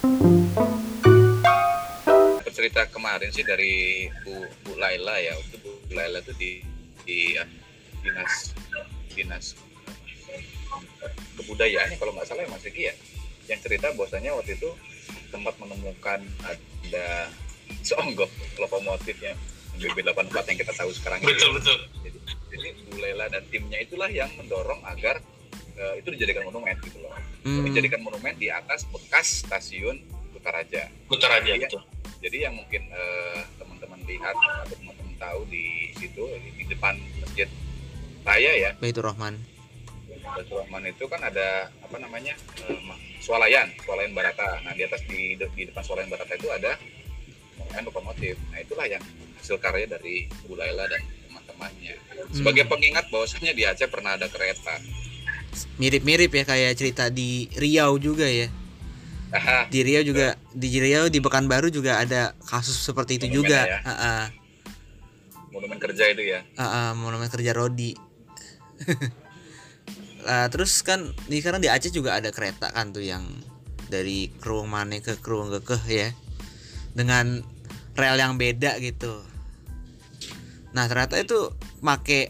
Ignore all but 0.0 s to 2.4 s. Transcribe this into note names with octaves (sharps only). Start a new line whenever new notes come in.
C4
G2 F3
A3 B3
A2 F#4 F#5 D6 F#6
F5 G5 C#6 D#6
D#4 G4 B4 D#5 E5